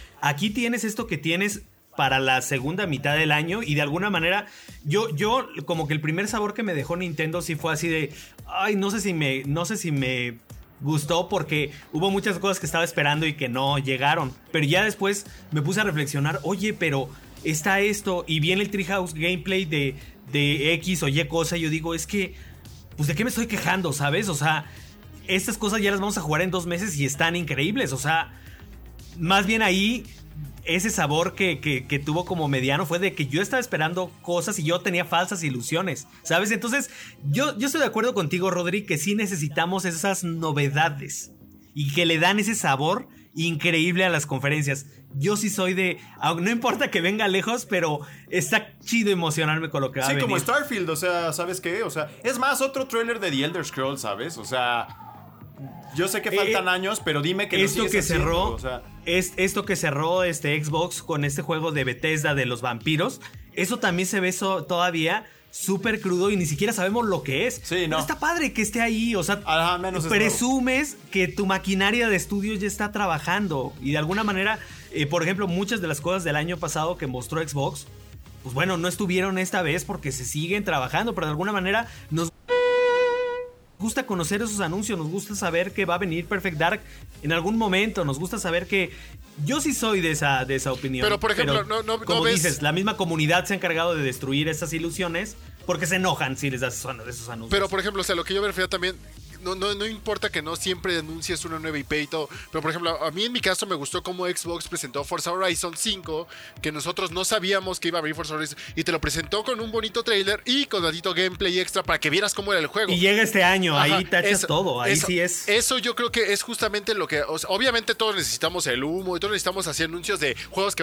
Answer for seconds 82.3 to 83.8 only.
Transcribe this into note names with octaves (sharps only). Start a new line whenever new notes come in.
B4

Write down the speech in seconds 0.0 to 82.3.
aquí tienes esto que tienes para la segunda mitad del año y de alguna manera yo yo como que el primer sabor que me dejó Nintendo sí fue así de ay no sé si me no sé si me gustó porque hubo muchas cosas que estaba esperando y que no llegaron pero ya después me puse a reflexionar oye pero está esto y viene el Treehouse gameplay de de X o Y cosa yo digo es que pues de qué me estoy quejando sabes o sea estas cosas ya las vamos a jugar en dos meses y están increíbles. O sea, más bien ahí, ese sabor que, que- que tuvo como mediano fue de que yo estaba esperando cosas y yo tenía falsas ilusiones, ¿sabes? Entonces, yo, yo estoy de acuerdo contigo, Rodri, que sí necesitamos esas novedades y que le dan ese sabor increíble a las conferencias. Yo sí soy de, no importa que venga lejos, pero está chido emocionarme con lo que va a Sí, venir. como Starfield, o sea, ¿sabes qué? O sea, es más, otro trailer de The Elder Scrolls, ¿sabes? O sea, yo sé que Eh, faltan años, pero dime que lo esto sigues que haciendo, cerró o sea, es esto que cerró este Xbox con este juego de Bethesda de los vampiros eso también se ve so- todavía súper crudo y ni siquiera sabemos lo que es. Sí, Pero no. está padre que esté ahí o sea Ajá, menos es presumes que tu maquinaria de estudio ya está trabajando y de alguna manera eh, por ejemplo muchas de las cosas del año pasado que mostró Xbox pues bueno, no estuvieron esta vez porque se siguen trabajando, pero de alguna manera nos